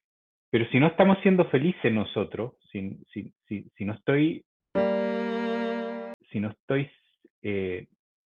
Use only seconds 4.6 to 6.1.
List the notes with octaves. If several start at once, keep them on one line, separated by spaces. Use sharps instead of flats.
G3 A#3